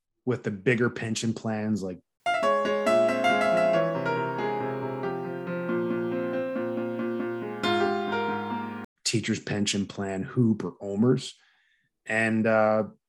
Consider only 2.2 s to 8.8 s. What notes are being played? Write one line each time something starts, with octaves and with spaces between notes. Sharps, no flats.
F5
E5
G#3 C#5
G#3 C#5
A#2 E5
C4 E5
F5
G#3
E5
F3
E5
E3 C#5
C3
A#4
C3
G#3 G#4
C3
C3
F3 G4
F3
F3
A#2
A#2
C4
C4
A#2
A#2
A#2
A#2
G#3
G#2 F4
G4
G#2
G#2 A#4
G#2
A#3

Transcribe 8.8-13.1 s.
Teachers Pension Plan, HOOPP, or OMERS. And uh,